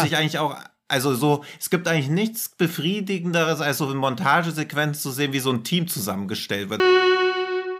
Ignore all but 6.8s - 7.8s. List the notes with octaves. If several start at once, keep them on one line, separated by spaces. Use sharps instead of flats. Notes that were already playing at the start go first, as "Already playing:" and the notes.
Already playing: F#4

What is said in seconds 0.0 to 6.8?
ich eigentlich auch, also so, es gibt eigentlich nichts befriedigenderes, als so in Montagesequenzen zu sehen, wie so ein Team zusammengestellt wird.